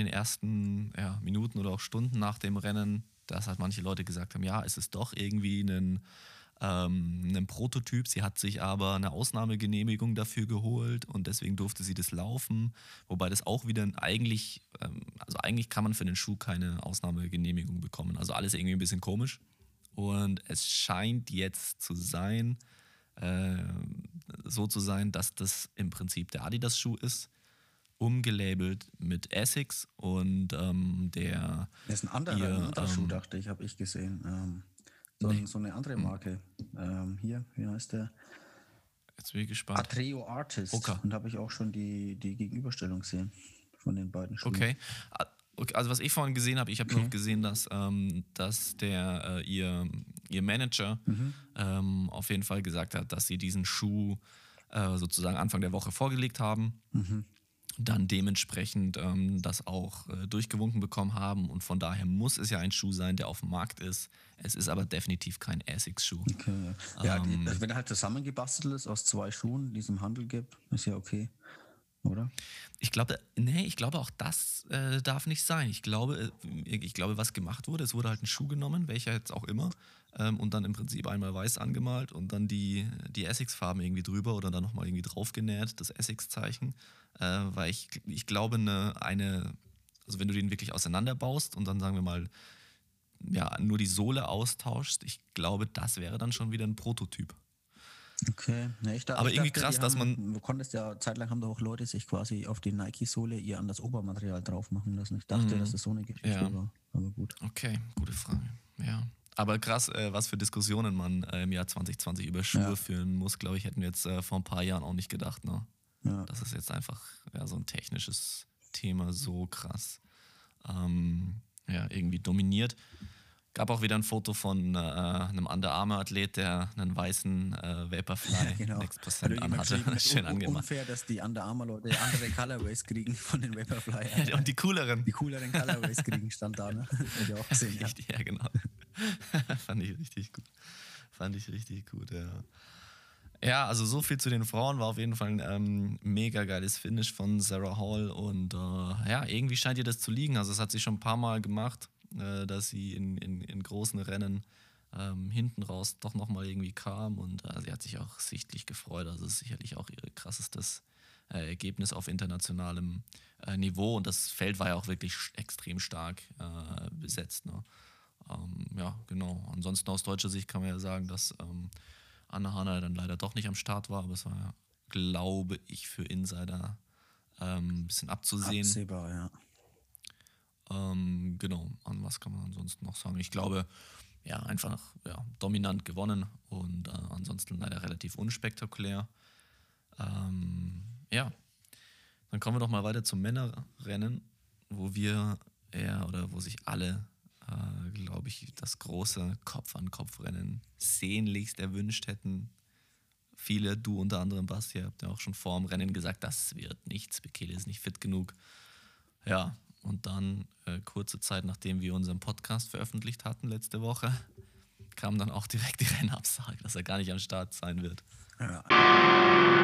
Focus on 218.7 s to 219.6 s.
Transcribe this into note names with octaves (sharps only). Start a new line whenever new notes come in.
F#3 G#3 B3 D4 F4 G4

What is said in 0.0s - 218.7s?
den ersten ja, Minuten oder auch Stunden nach dem Rennen, dass halt manche Leute gesagt haben, ja, es ist doch irgendwie ein ähm, einen Prototyp. Sie hat sich aber eine Ausnahmegenehmigung dafür geholt und deswegen durfte sie das laufen. Wobei das auch wieder eigentlich, ähm, also eigentlich kann man für den Schuh keine Ausnahmegenehmigung bekommen. Also alles irgendwie ein bisschen komisch. Und es scheint jetzt zu sein, äh, so zu sein, dass das im Prinzip der Adidas-Schuh ist umgelabelt mit Essex und ähm, der. Das ist ein anderer, ihr, ein anderer ähm, Schuh, dachte ich, habe ich gesehen. Ähm, so, nee. so eine andere hm. Marke. Ähm, hier, wie heißt der? Jetzt bin ich gespannt. Atreo Artist. Okay. Und habe ich auch schon die, die Gegenüberstellung gesehen von den beiden Schuhen. Okay. okay. Also was ich vorhin gesehen habe, ich habe okay. noch gesehen, dass, ähm, dass der, äh, ihr, ihr Manager mhm. ähm, auf jeden Fall gesagt hat, dass sie diesen Schuh äh, sozusagen Anfang der Woche vorgelegt haben. Mhm dann dementsprechend ähm, das auch äh, durchgewunken bekommen haben. Und von daher muss es ja ein Schuh sein, der auf dem Markt ist. Es ist aber definitiv kein Essex-Schuh. Okay. Ja, ähm, die, wenn er halt zusammengebastelt ist aus zwei Schuhen, die es im Handel gibt, ist ja okay oder? Ich glaube, nee, ich glaube auch das äh, darf nicht sein. Ich glaube, äh, ich glaube, was gemacht wurde, es wurde halt ein Schuh genommen, welcher jetzt auch immer, ähm, und dann im Prinzip einmal weiß angemalt und dann die, die Essex-Farben irgendwie drüber oder dann nochmal irgendwie draufgenäht, das Essex-Zeichen. Äh, weil ich, ich glaube, eine, eine, also wenn du den wirklich auseinanderbaust und dann sagen wir mal, ja, nur die Sohle austauschst, ich glaube, das wäre dann schon wieder ein Prototyp. Okay, ja, ich da, aber ich irgendwie dachte, krass, dass haben, man. Du konntest ja, zeitlang haben da auch Leute sich quasi auf die Nike-Sohle ihr an das Obermaterial drauf machen lassen. Ich dachte, mhm. dass das so eine Geschichte ja. war. Aber gut. Okay, gute Frage. Ja. Aber krass, äh, was für Diskussionen man äh, im Jahr 2020 über Schuhe ja. führen muss, glaube ich, hätten wir jetzt äh, vor ein paar Jahren auch nicht gedacht. Ne? Ja. Das ist jetzt einfach ja, so ein technisches Thema, so krass. Ähm, ja, irgendwie dominiert. Gab auch wieder ein Foto von äh, einem Under Armour-Athlet, der einen weißen äh, Vaporfly genau. Next Percent anhatte. Schön angemacht. Unfair, dass die Under Armour-Leute andere Colorways kriegen von den Vaporfly. und die cooleren. Die cooleren Colorways kriegen, stand da, ne? Hätte ich auch gesehen. Richtig, ja, ja genau. Fand ich richtig gut. Fand ich richtig gut, ja. Ja, also so viel zu den Frauen war auf jeden Fall ein ähm, mega geiles Finish von Sarah Hall und äh, ja, irgendwie scheint ihr das zu liegen. Also, es hat sie schon ein paar Mal gemacht äh, dass sie in, in, in großen Rennen ähm, hinten raus doch nochmal irgendwie kam und äh, sie hat sich auch sichtlich gefreut. Also ist sicherlich auch ihr krassestes äh, Ergebnis auf internationalem äh, Niveau und das Feld war ja auch wirklich extrem stark äh, besetzt. Ne? Ähm, ja, genau. Ansonsten aus deutscher Sicht kann man ja sagen, dass ähm, Anna Hanna dann leider doch nicht am Start war, aber es war, ja, glaube ich, für Insider ähm, ein bisschen abzusehen. Absehbar, ja. Ähm, genau, an was kann man ansonsten noch sagen? Ich glaube, ja, einfach ja, dominant gewonnen und äh, ansonsten leider relativ unspektakulär. Ähm, ja, dann kommen wir doch mal weiter zum Männerrennen, wo wir ja, oder wo sich alle, äh, glaube ich, das große Kopf-an-Kopf-Rennen sehnlichst erwünscht hätten. Viele, du unter anderem, Basti, habt ja auch schon vor dem Rennen gesagt, das wird nichts, Bekele ist nicht fit genug. Ja, und dann, äh, kurze Zeit nachdem wir unseren Podcast veröffentlicht hatten letzte Woche, kam dann auch direkt die Rennabsage, dass er gar nicht am Start sein wird. Ja,